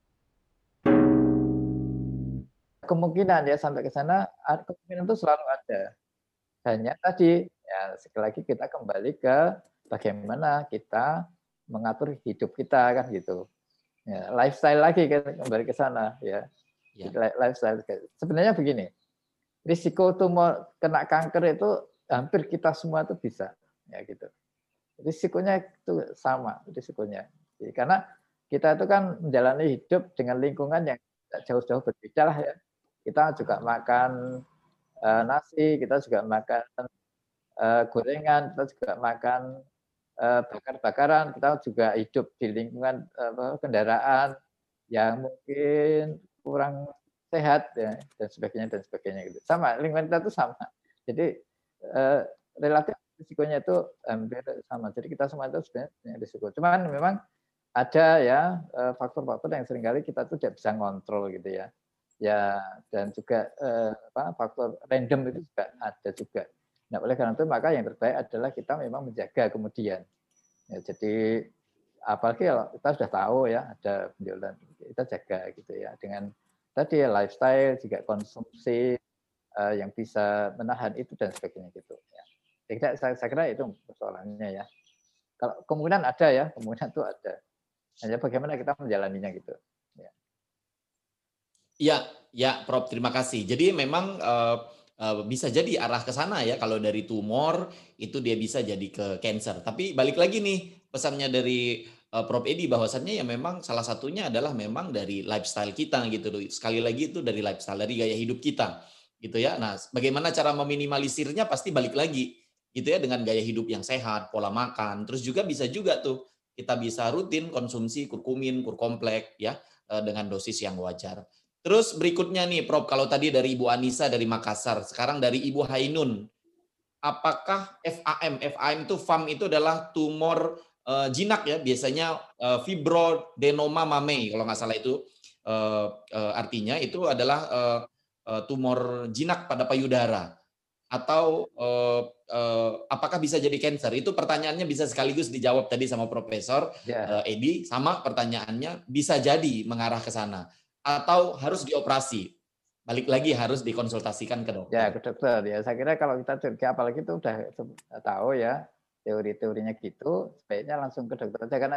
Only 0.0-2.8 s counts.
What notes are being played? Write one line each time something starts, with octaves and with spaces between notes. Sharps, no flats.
C2 B3 D#4 G4 G#4 C#5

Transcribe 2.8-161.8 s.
kemungkinan ya sampai ke sana, kemungkinan itu selalu ada. Hanya tadi ya sekali lagi kita kembali ke bagaimana kita mengatur hidup kita kan gitu ya, lifestyle lagi kan kembali ke sana ya, ya. lifestyle sebenarnya begini risiko tumor kena kanker itu hampir kita semua itu bisa ya gitu. Risikonya itu sama risikonya. Jadi, karena kita itu kan menjalani hidup dengan lingkungan yang jauh-jauh berbeda lah ya. Kita juga makan uh, nasi, kita juga makan uh, gorengan, kita juga makan uh, bakar-bakaran, kita juga hidup di lingkungan kendaraan yang mungkin kurang sehat ya, dan sebagainya dan sebagainya gitu. Sama lingkungan kita itu sama. Jadi relatif risikonya itu hampir sama. Jadi kita semua itu sebenarnya punya risiko. Cuman memang ada ya faktor-faktor yang sering kali kita tuh tidak bisa ngontrol gitu ya ya dan juga eh, apa, faktor random itu juga ada juga. Nah oleh karena itu maka yang terbaik adalah kita memang menjaga kemudian. Ya, jadi apalagi kalau kita sudah tahu ya ada penjualan kita jaga gitu ya dengan tadi ya, lifestyle juga konsumsi uh, yang bisa menahan itu dan sebagainya gitu ya. Saya, saya kira itu persoalannya ya. Kalau kemungkinan ada ya, kemungkinan itu ada. Hanya bagaimana kita menjalaninya gitu. Ya, ya, Prof. Terima kasih. Jadi memang uh, bisa jadi arah ke sana ya. Kalau dari tumor itu dia bisa jadi ke cancer. Tapi balik lagi nih pesannya dari uh, Prof. Edi bahwasannya ya memang salah satunya adalah memang dari lifestyle kita gitu. Sekali lagi itu dari lifestyle dari gaya hidup kita gitu ya. Nah, bagaimana cara meminimalisirnya pasti balik lagi gitu ya dengan gaya hidup yang sehat, pola makan. Terus juga bisa juga tuh kita bisa rutin konsumsi kurkumin, kurkomplek ya dengan dosis yang wajar. Terus berikutnya nih, Prof, kalau tadi dari Ibu Anissa dari Makassar, sekarang dari Ibu Hainun. Apakah FAM? FAM itu FAM itu adalah tumor uh, jinak ya, biasanya uh, fibroadenoma mamei kalau nggak salah itu uh, uh, artinya itu adalah uh, uh, tumor jinak pada payudara atau uh, uh, apakah bisa jadi cancer? Itu pertanyaannya bisa sekaligus dijawab tadi sama Profesor yeah. uh, Edi. Sama pertanyaannya bisa jadi mengarah ke sana atau harus dioperasi? Balik lagi harus dikonsultasikan ke dokter. Ya, ke dokter. Ya, saya kira kalau kita curiga apalagi itu udah tahu ya teori-teorinya gitu, sebaiknya langsung ke dokter saja karena